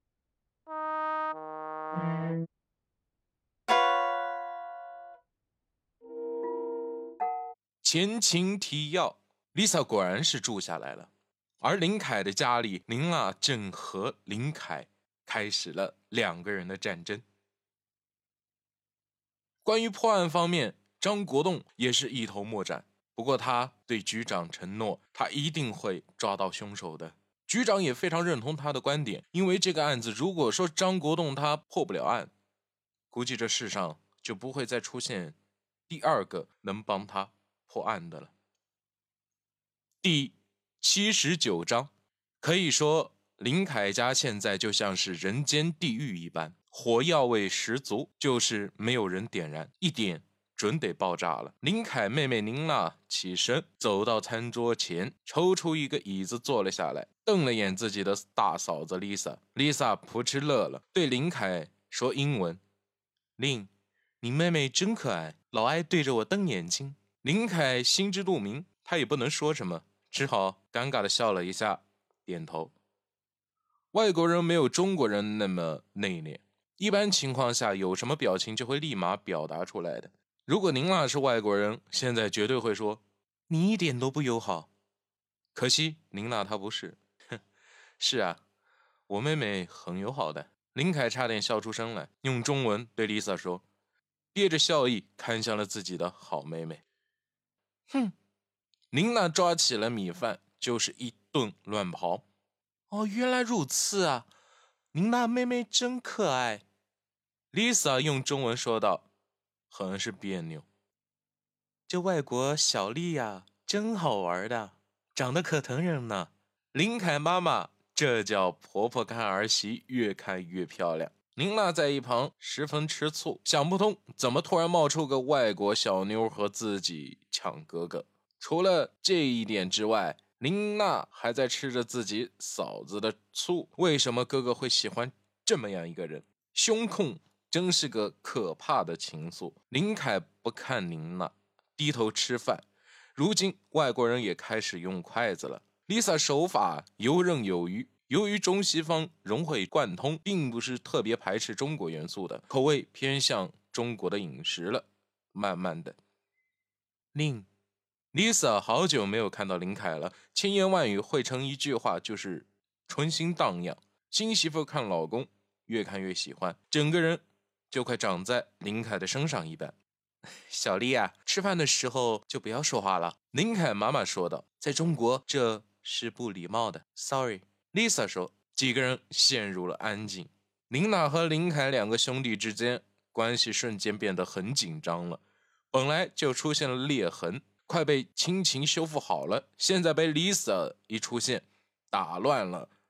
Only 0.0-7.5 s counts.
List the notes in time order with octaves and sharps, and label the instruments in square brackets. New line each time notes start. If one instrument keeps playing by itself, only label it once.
[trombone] D#4
D#3
[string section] E3
[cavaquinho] F4 B4 C#5 F#5
[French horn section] C4 E4 A#4
[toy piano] F4
A#4 F#5 A5